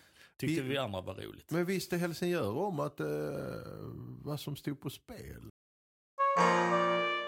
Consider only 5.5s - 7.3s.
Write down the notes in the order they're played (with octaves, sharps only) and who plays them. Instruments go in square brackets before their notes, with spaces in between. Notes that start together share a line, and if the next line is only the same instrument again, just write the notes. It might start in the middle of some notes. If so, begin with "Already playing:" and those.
[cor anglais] C#5
[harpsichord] F2 A#2 D#4 [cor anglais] F3
[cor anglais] D5